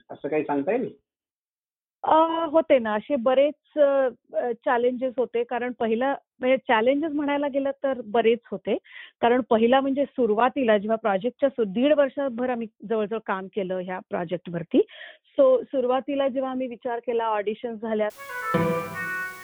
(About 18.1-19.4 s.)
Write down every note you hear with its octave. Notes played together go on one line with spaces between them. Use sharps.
C#5
B4
A4
E3 G4
F#4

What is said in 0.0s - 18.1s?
असं काही सांगता येईल? होते ना. असे बरेच चॅलेंजेस होते. कारण पहिला म्हणजे चॅलेंजेस म्हणायला गेलं तर बरेच होते. कारण पहिला म्हणजे सुरुवातीला जेव्हा प्रोजेक्टच्या दीड वर्षभर आम्ही जवळजवळ काम केलं ह्या प्रोजेक्टवरती सो सुरुवातीला जेव्हा आम्ही विचार केला ऑडिशन झाल्या